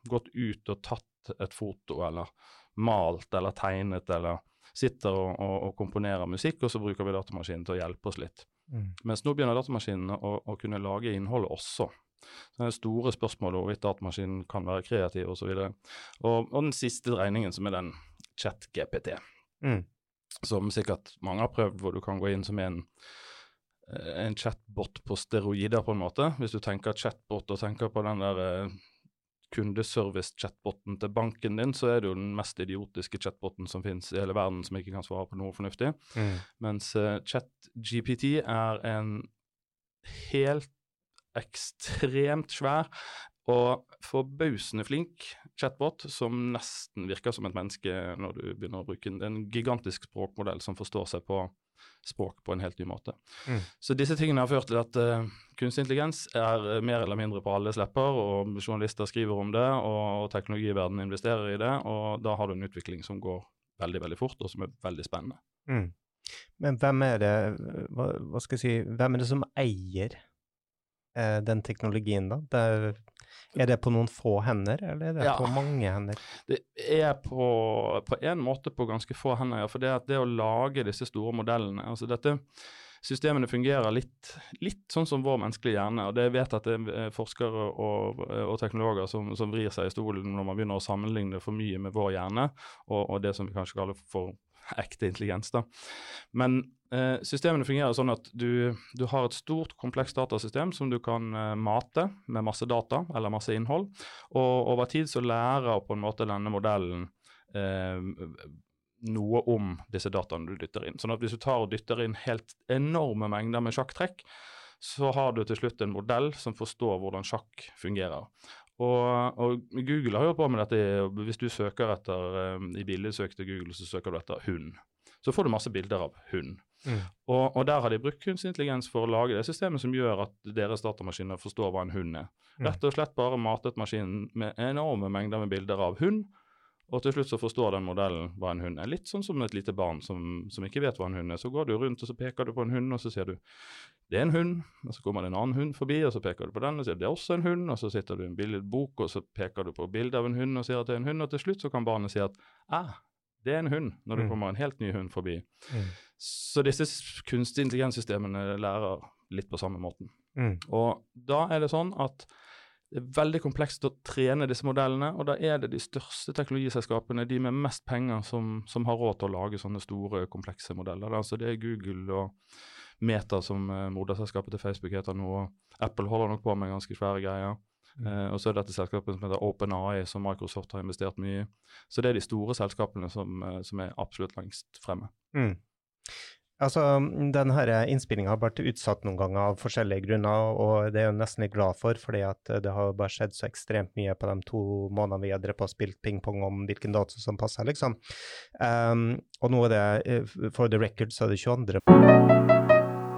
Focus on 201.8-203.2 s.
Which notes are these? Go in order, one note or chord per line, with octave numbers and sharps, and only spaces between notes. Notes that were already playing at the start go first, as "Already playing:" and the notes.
B2 F#3 A3 C#4 C#5
D5
D#5
E5
E5
D#5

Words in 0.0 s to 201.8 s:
Gått ut og tatt et foto, eller malt eller tegnet, eller sitter og, og, og komponerer musikk, og så bruker vi datamaskinen til å hjelpe oss litt. Mm. Mens nå begynner datamaskinene å, å kunne lage innholdet også. Så det er store spørsmål om hvorvidt datamaskinen kan være kreativ osv. Og, og, og den siste regningen, som er den chat-GPT, mm. som sikkert mange har prøvd, hvor du kan gå inn som en eh, en chatbot på steroider, på en måte. Hvis du tenker chatbot og tenker på den der eh, kundeservice-chatboten til banken din, så er det jo den mest idiotiske chatboten som finnes i hele verden, som ikke kan svare på noe fornuftig. Mm. Mens uh, chat-GPT er en helt ekstremt svær og forbausende flink chatbot som nesten virker som et menneske når du begynner å bruke den. En gigantisk språkmodell som forstår seg på språk på en helt ny måte. Mm. Så disse tingene har ført til at uh, kunstig intelligens er mer eller mindre på alles lepper, og journalister skriver om det, og, og teknologiverdenen investerer i det, og da har du en utvikling som går veldig, veldig fort, og som er veldig spennende. Mm. Men hvem er det hva, hva, skal jeg si, hvem er det som eier eh, den teknologien, da? Det, er det på noen få hender, eller er det Ja. på mange hender? Det er på, på en måte på ganske få hender, ja. For det, det å lage disse store modellene altså dette Systemene fungerer litt, litt sånn som vår menneskelige hjerne. og det vet at det er forskere og, og teknologer som, som vrir seg i stolen når man begynner å sammenligne for mye med vår hjerne og, og det som vi kanskje kaller for ekte intelligens. da. Men eh, systemene fungerer sånn at du, du har et stort, komplekst datasystem som du kan eh, mate med masse data eller masse innhold. Og over tid så lærer på en måte denne modellen eh, noe om disse dataene du dytter inn. Sånn at hvis du tar og dytter inn helt enorme mengder med sjakktrekk, så har du til slutt en modell som forstår hvordan sjakk fungerer. Og, og Google har jo på med dette. Hvis du søker etter eh, i bildesøk til Google, så søker du etter hund. Så får du masse bilder av hund. Mm. Og, og der har de brukt kunstig intelligens for å lage det systemet som gjør at deres datamaskiner forstår hva en hund er. Mm. Rett og slett bare matet maskinen med enorme mengder med bilder av hund, og til slutt så forstår den modellen hva en hund er. Litt sånn som et lite barn som, som ikke vet hva en hund er. Så går du rundt og så peker du på en hund, og så sier du det er en hund. Og så kommer det en annen hund forbi, og så peker du på den og sier det er også en hund. Og så sitter du i en billedbok, og så peker du på bildet av en hund og sier at det er en hund. Og til slutt så kan barnet si at ah, det er en hund, når det Mm. kommer en helt ny hund forbi. Mm. Så disse kunstig intelligenssystemene lærer litt på samme måten. Mm. Og da er det sånn at det er veldig komplekst å trene disse modellene, og da er det de største teknologiselskapene, de med mest penger, som, som har råd til å lage sånne store, komplekse modeller. Altså det er Google og Meta, som eh, moderselskapet til Facebook heter nå, og Apple holder nok på med ganske svære greier. Eh, og så er dette selskapet som heter OpenAI, som Microsoft har investert mye i. Så det er de store selskapene som, eh, som er absolutt lengst fremme. Mm. Altså, denne innspillinga har vært utsatt noen ganger av forskjellige grunner, og det er jeg nesten litt glad for, fordi at det har bare skjedd så ekstremt mye på de to månedene vi har drevet og spilt pingpong om hvilken dato som passer, liksom. Um, og nå er det, eh, for the record, så er det 22.